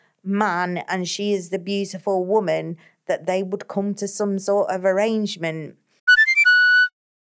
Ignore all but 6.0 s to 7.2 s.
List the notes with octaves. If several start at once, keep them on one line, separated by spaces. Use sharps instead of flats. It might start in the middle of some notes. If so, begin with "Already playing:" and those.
F#6
A6
C7
D7
F#6